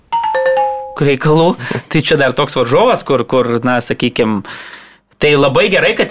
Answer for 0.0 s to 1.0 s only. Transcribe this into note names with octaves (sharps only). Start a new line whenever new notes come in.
A#5
A5
C5
C5
G#5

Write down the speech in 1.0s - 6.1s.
reikalų. Tai čia dar toks varžovas, kur, kur na, sakykime, Tai labai gerai, kad